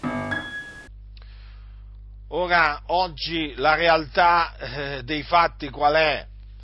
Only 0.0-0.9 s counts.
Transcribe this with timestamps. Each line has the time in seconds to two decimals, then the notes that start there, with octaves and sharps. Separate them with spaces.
0.03 G1
0.31 G#6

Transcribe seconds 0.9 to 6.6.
Ora, oggi la realtà eh, dei fatti qual è?